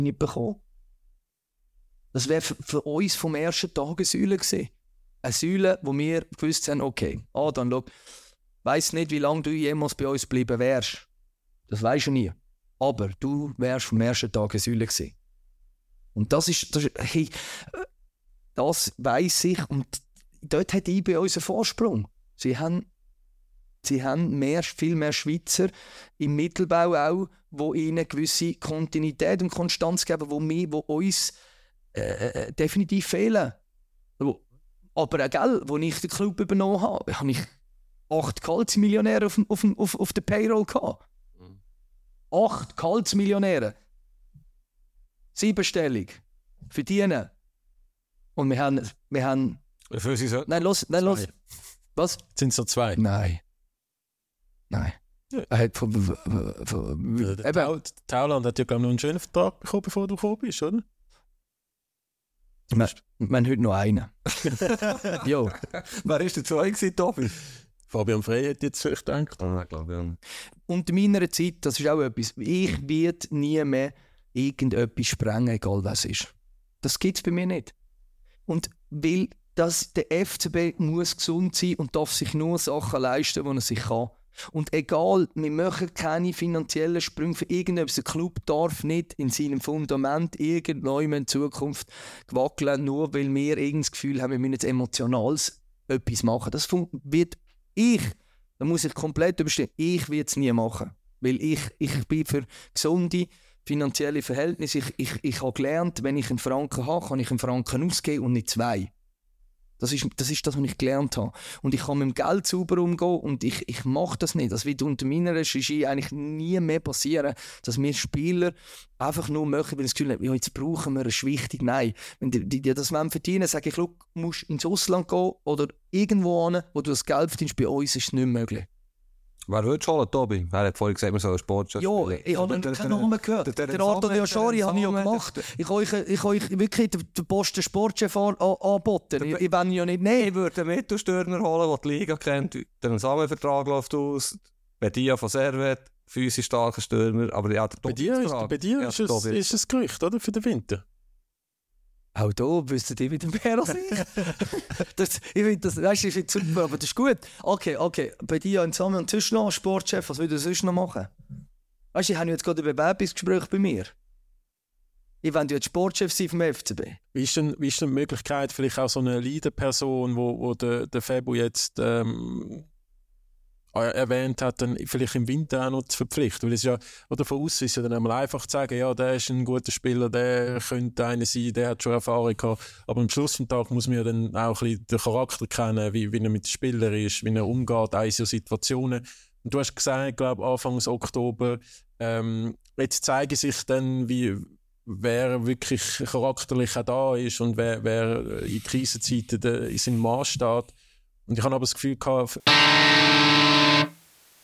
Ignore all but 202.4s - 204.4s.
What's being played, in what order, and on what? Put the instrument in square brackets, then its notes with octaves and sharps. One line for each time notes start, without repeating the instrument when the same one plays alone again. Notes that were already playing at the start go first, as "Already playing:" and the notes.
[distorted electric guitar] D3 D#4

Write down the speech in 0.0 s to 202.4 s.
ich nicht bekommen. Das wäre für, für, uns vom ersten Tag eine Säule gewesen. Eine Säule, wo wir gewusst haben, okay, ah, dann schau, weiss nicht, wie lange du jemals bei uns bleiben wärst. Das weisst du nie. Aber du wärst vom ersten Tag eine Säule gewesen. Und das ist, das, hey, das weiss ich und dort hat IB unseren Vorsprung. Sie haben, sie haben mehr, viel mehr Schweizer im Mittelbau auch, wo ihnen gewisse Kontinuität und Konstanz geben, wo, wir, wo uns äh, äh definitiv fehlen. Aber auch, gell, wo ich den Club übernommen habe, habe ich acht Kaltsmillionäre auf, auf, auf, auf der Payroll gehabt. Mhm. Acht Kaltsmillionäre. Siebenstellig. Verdienen. Und wir haben, wir haben wie viel sind es Nein, los, nein, los. Was? Sind es so zwei? Nein. Nein. Ja. Er hat von, von, von, Der Tau- Tauland hat ja, glaube ich, noch einen schönen Vertrag bekommen, bevor du gekommen bist, oder? wir, haben heute noch einen. jo. Wer ist der zwei gewesen, Tobi? Fabian Frey hat jetzt vielleicht gedacht. Ah, ich glaube, ja. Und in meiner Zeit, das ist auch etwas, ich werde nie mehr irgendetwas sprengen, egal was ist. Das gibt es bei mir nicht. Und weil dass der FCB muss gesund sein und darf sich nur Sachen leisten, die er sich kann. Und egal, wir machen keine finanziellen Sprünge für irgendetwas. Der Club darf nicht in seinem Fundament irgendwann in Zukunft wackeln, nur weil wir irgendein Gefühl haben, wir müssen jetzt emotionales etwas machen. Das wird ich, Da muss ich komplett überstehen. Ich will es nie machen. Weil ich, ich bin für gesunde finanzielle Verhältnisse. Ich, ich, ich habe gelernt, wenn ich einen Franken habe, kann ich einen Franken ausgeben und nicht zwei. Das ist, das ist das, was ich gelernt habe. Und ich kann mit dem Geld sauber umgehen und ich, ich mache das nicht. Das wird unter meiner Regie eigentlich nie mehr passieren, dass wir Spieler einfach nur machen, weil das Gefühl haben, ja, jetzt brauchen wir eine Schwichtung. Nein. Wenn die, die, das verdienen sage ich, du musst ins Ausland gehen oder irgendwo hin, wo du das Geld verdienst. Bei uns ist es nicht möglich. Wer du holen, Tobi? Er hat vorhin gesagt, wir sollen Sport Ja, ich habe noch keinen Namen gehört. Der, Arthur De Oschari habe ich ja gemacht. Ich habe euch, ich euch wirklich den Posten Sportchef angeboten. Ich, ich will ihn ja nicht nehmen. Ich würde einen Mittelstürmer holen, der die Liga kennt. Der Samenvertrag läuft aus. Bedia von Servet, physisch starker Stürmer. Aber ja, der Bei dir, ist, bei dir ist, es, ist es Gerücht, oder? Für den Winter. Auch da wüsstet ihr wieder mehr als ich. das, ich finde das, weißt, ich finde super, aber das ist gut. Okay, okay. Bei dir in Samen und sonst noch Sportchef, was würdest du sonst noch machen? Weißt du, ich habe jetzt gerade ein Bewerbungsgespräch bei mir. Ich will jetzt Sportchef sein vom FCB. Wie ist denn, wie ist denn die Möglichkeit, vielleicht auch so eine Leader-Person, wo, wo der, der Febo jetzt ähm, erwähnt hat, dann vielleicht im Winter auch noch zu verpflichten. Weil es ja, oder von außen ist ja dann einmal einfach zu sagen, ja, der ist ein guter Spieler, der könnte einer sein, der hat schon Erfahrung gehabt. Aber am Schluss des Tages muss man ja dann auch ein bisschen den Charakter kennen, wie, wie er mit den Spielern ist, wie er umgeht, auch in so Situationen. Und du hast gesagt, glaube Anfangs Oktober, ähm, jetzt zeigen sich dann, wie, wer wirklich charakterlich auch da ist und wer, wer in Krisenzeiten in seinem Maß steht. Und ich habe aber das Gefühl gehabt,